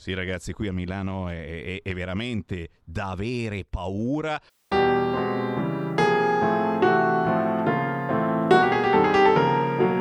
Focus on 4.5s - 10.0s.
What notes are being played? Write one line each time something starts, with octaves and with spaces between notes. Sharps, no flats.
E2 B2 G3 G4
B2 G#3 C4
C#3 E3 G3
C3 F3 A#3 G#4
A2 F3 A3 C4
C3 E3 A3 F#4
A2 F3 A3 C4
C#3 F3 A#3 F4
A2 E3 A3 C4
B2 G3 A#3 F#4
G4
G#4
G4
G2 D#3 G3 C4 A4
G#4
G4
A4
C#3 F3 A#3 A#4
B2 F#3 A#3